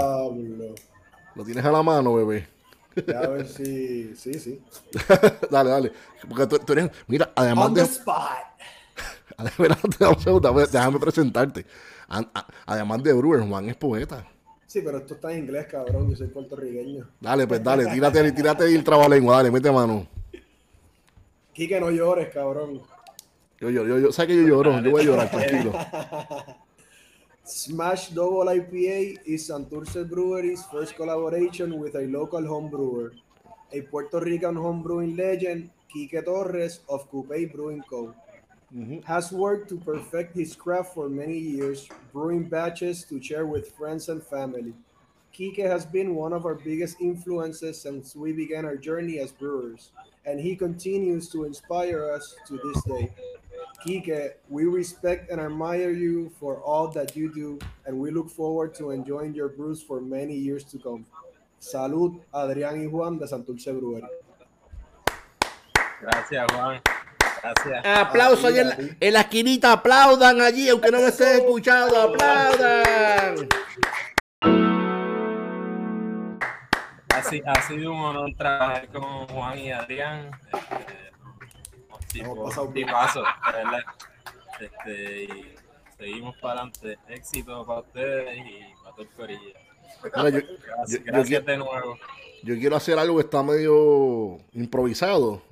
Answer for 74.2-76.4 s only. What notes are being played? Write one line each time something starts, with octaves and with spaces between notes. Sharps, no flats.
F#3 A3 B3 E4 E6 F7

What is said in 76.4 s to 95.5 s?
Ha, si- ha sido un honor trabajar con Juan y Adrián. Este, bien. tipazo, de verdad. Este, y seguimos para adelante. Éxito para ustedes y para todo el corillo. Mira, yo, Gracias, yo- yo gracias quiero- de nuevo. yo quiero hacer algo que está medio improvisado.